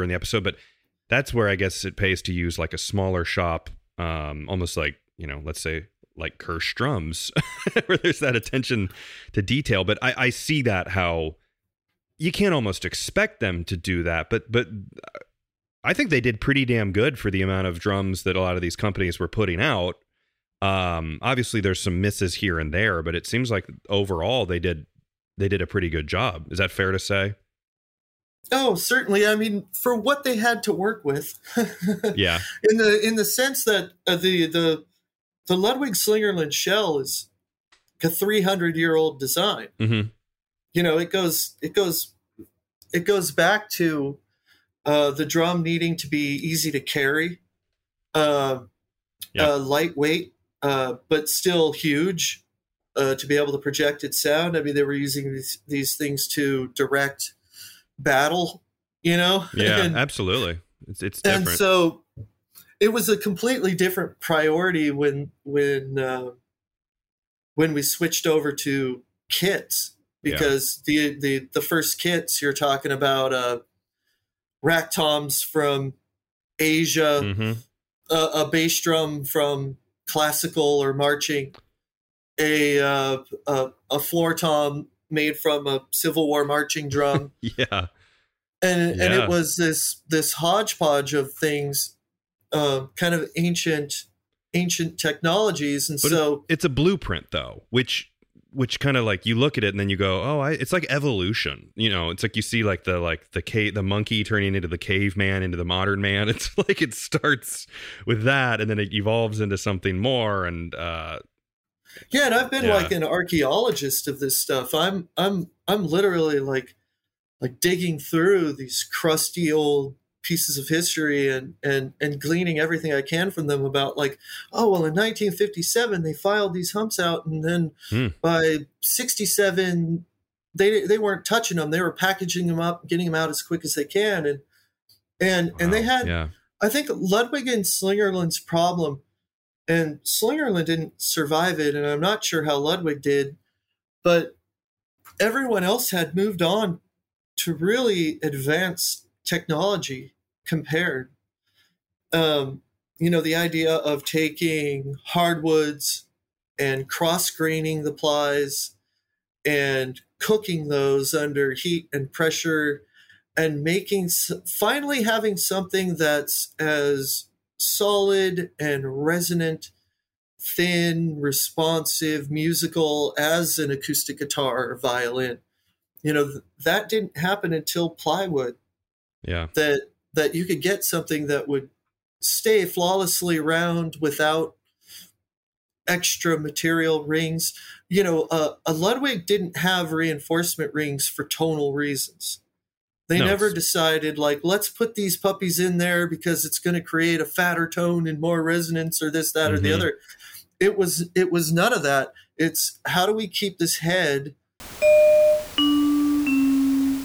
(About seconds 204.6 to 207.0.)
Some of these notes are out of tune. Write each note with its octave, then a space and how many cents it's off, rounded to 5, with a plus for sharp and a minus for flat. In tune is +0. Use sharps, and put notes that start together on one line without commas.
D#5 -45
D4 -10
C#4 -35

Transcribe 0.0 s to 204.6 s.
in the episode, but that's where I guess it pays to use like a smaller shop um almost like, you know, let's say like Kirsch drums, where there's that attention to detail. But I, I see that how you can't almost expect them to do that. But but I think they did pretty damn good for the amount of drums that a lot of these companies were putting out. Um, obviously, there's some misses here and there, but it seems like overall they did they did a pretty good job. Is that fair to say? Oh, certainly. I mean, for what they had to work with. yeah. In the in the sense that uh, the the the Ludwig Slingerland shell is a 300 year old design. Mm-hmm. You know, it goes it goes it goes back to uh, the drum needing to be easy to carry, uh, Yeah. uh, lightweight, uh, but still huge uh, to be able to project its sound. I mean, they were using these, these things to direct battle. You know, Yeah, And- absolutely. It's it's and different. so it was a completely different priority when when uh, when we switched over to kits because the, the the first kits you're talking about uh, rack toms from Asia, Mhm. a, a bass drum from classical or marching, a uh, a, a floor tom made from a Civil War marching drum Yeah. and and it was this this hodgepodge of things, uh, kind of ancient ancient technologies, and But so It's a blueprint though, which which kind of like you look at it and then you go, "Oh, I, it's like evolution." You know, it's like you see like the like the cave the monkey turning into the caveman into the modern man. It's like it starts with that and then it evolves into something more and uh yeah, and I've been Yeah. like an archaeologist of this stuff. I'm I'm I'm literally like like digging through these crusty old pieces of history and and and gleaning everything I can from them about like oh well in 1957 they filed these humps out and then Hmm. by 67 they they weren't touching them they were packaging them up getting them out as quick as they can and and and they had yeah. I think Ludwig and Slingerland's problem, and Slingerland didn't survive it, and I'm not sure how Ludwig did, but everyone else had moved on to really advanced technology compared. Um, you know, the idea of taking hardwoods and cross graining the plies and cooking those under heat and pressure and making finally having something that's as solid and resonant thin responsive musical as an acoustic guitar or violin you know th- that didn't happen until plywood Yeah. that that you could get something that would stay flawlessly round without extra material rings. You know uh, a ludwig didn't have reinforcement rings for tonal reasons. They No, never decided like let's put these puppies in there because it's going to create a fatter tone and more resonance or this that or the Mhm. other. It was it was none of that. It's how do we keep this head